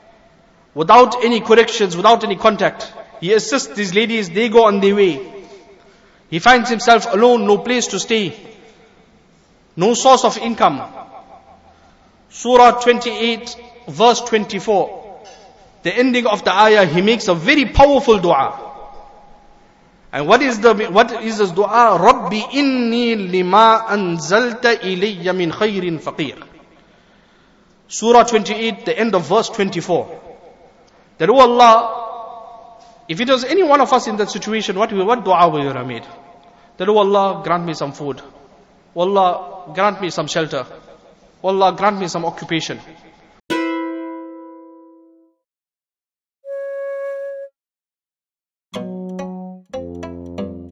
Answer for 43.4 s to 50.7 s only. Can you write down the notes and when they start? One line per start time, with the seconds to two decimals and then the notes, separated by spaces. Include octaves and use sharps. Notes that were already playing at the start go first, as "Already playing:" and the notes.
43.50 E4 B4 C5
46.45 C#5
48.74 B2 F#3 C6 C#6
49.19 C#4
49.74 F2 C4
50.03 E4
50.38 G2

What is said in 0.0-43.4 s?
without any corrections, without any contact. He assists these ladies, they go on their way. He finds himself alone, no place to stay, no source of income. Surah 28, verse 24. The ending of the ayah, he makes a very powerful dua. And what is the what is this dua? Rabbi inni lima anzalta ilayya min khairin faqir. Surah 28, the end of verse 24. That, oh Allah, if it was any one of us in that situation, what, what dua would you have made? That, oh Allah, grant me some food. Oh Allah, grant me some shelter. Oh Allah, grant me some occupation.